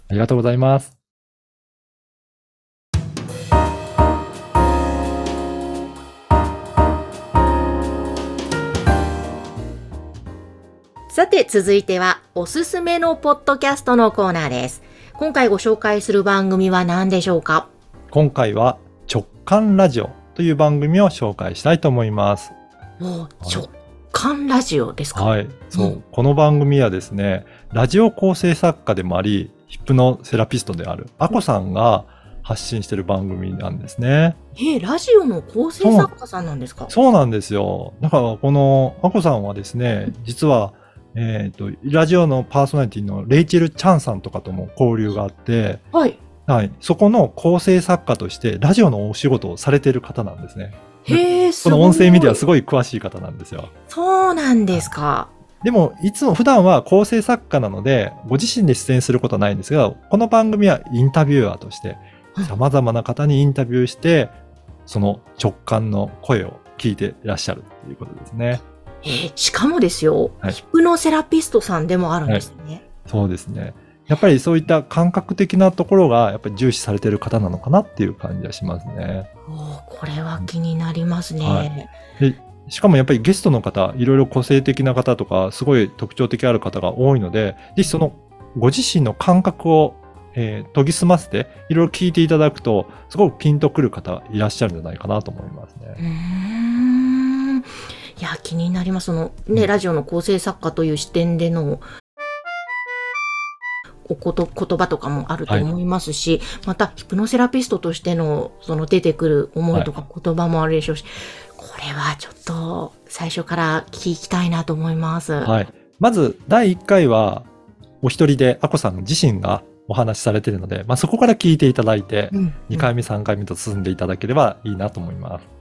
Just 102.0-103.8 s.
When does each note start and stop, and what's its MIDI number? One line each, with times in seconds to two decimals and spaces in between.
102.19 102.37 74
102.46 102.61 77
102.68 102.82 83
102.87 103.13 71
103.14 103.50 86
103.62 103.78 83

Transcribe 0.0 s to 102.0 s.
ありがとうございます。さて、続いては、おすすめのポッドキャストのコーナーです。今回ご紹介する番組は何でしょうか？今回は直感ラジオという番組を紹介したいと思います。もう、直感ラジオですか？はい。そう。うんこの番組はですね、ラジオ構成作家でもあり、ヒプノセラピストであるアコさんが発信している番組なんですね。えーラジオの構成作家さんなんですか？そうなんですよ。だから、この、アコさんはですね、実は、えっ、と、ラジオのパーソナリティのレイチェル・チャンさんとかとも交流があって、はい。はい。そこの構成作家として、ラジオのお仕事をされている方なんですね。へえ、すこ。の音声メディアすごい詳しい方なんですよ。そうなんですか。でも、いつも普段は構成作家なので、ご自身で出演することはないんですが、この番組はインタビュアーとしてうん、様々な方にインタビューして、その直感の声を聞いていらっしゃるということですね。えーしかもですよ、はいヒプノセラピストさんでもあるんですね。そうですね。やっぱりそういった感覚的なところが、やっぱり重視されている方なのかなっていう感じがしますね。おーこれは気になりますね。はいしかもやっぱりゲストの方、いろいろ個性的な方とか、すごい特徴的ある方が多いので、ぜひそのご自身の感覚を、えー研ぎ澄ませて、いろいろ聞いていただくと、すごくピンとくる方いらっしゃるんじゃないかなと思いますね。ん。いや、気になります。そのね、うんラジオの構成作家という視点での